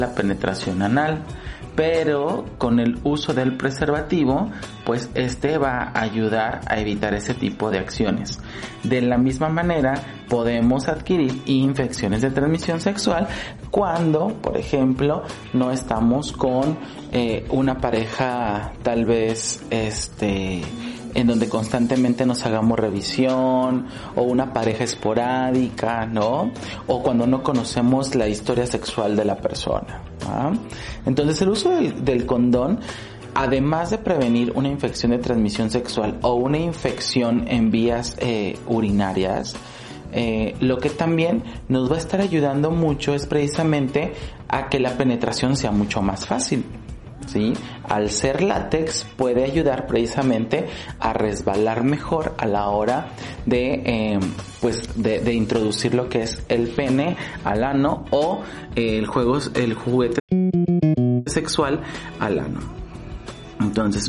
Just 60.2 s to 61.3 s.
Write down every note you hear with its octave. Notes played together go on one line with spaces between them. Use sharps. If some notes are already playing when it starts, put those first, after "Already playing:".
F#3
F3
F3
D#3
B2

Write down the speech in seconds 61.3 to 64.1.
sexual al ano. Entonces,